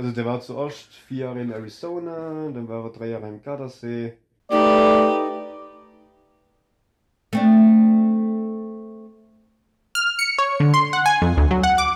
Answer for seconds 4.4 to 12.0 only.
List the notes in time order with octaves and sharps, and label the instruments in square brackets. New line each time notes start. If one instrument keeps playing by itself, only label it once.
[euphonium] A3 [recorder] D#4 [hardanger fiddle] G4 B4 [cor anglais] D5
[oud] A3 C4 D4
[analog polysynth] F6
C#7
C#5
D3
C6
F#5
G#5
F2
D2
F#3
F#5
D6